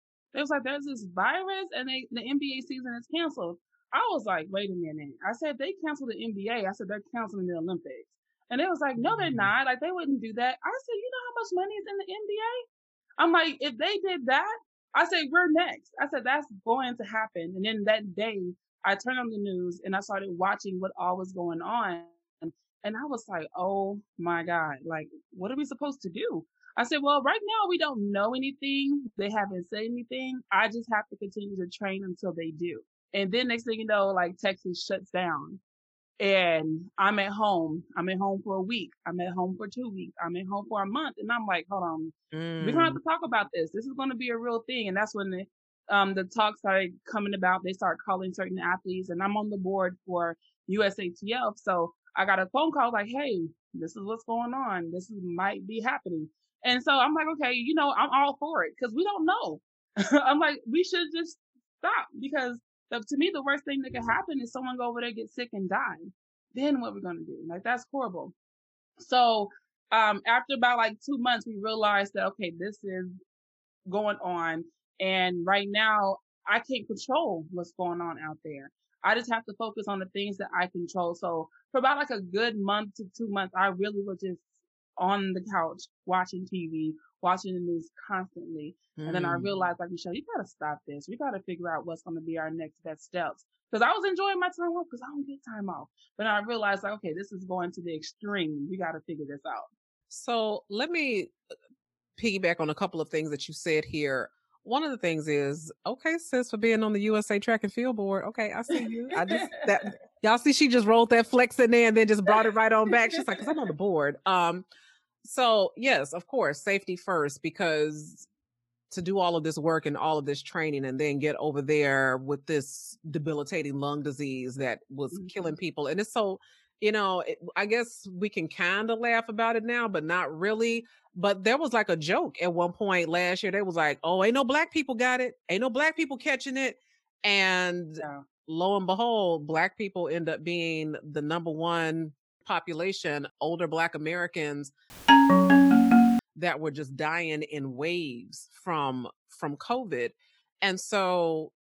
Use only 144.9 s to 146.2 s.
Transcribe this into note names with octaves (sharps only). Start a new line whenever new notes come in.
C#4 A#5
F#3
C#4
A#3
A#3